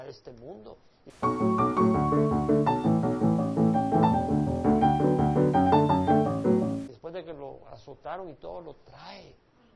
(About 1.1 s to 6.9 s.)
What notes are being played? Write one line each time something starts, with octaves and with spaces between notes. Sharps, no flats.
B1 C#6
A2 F#3
B1 D6
A2 F#3 C#6
D2
D3 A3
D2
D3 A3
B1 A5
A2 E3
B1
A2 E3
A1
A2 E3 A3
A1 G5
A2 E3 A3 G5
A5
E1 G5
D2 D3 A3
E1
D2 D3 A3
D2 G5
D3 F#3 B3
D2
D3 F#3 B3
F#2 G5
G5
D3 A3 A5
F#2 A5
D3 A3 G5
A1
A2 F#3 B3
A1